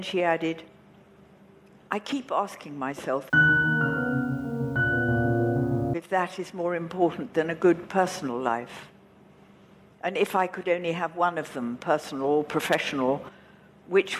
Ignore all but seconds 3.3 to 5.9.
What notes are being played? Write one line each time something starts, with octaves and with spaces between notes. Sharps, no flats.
D#3 F#6
D#3
A#3
C#3 F6
B3
C#3
C#3
A#3
C#3
A#2 F#6
B3
A#2
C#3
B3
C#3
A#2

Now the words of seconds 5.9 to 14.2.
if that is more important than a good personal life. And if I could only have one of them, personal or professional, which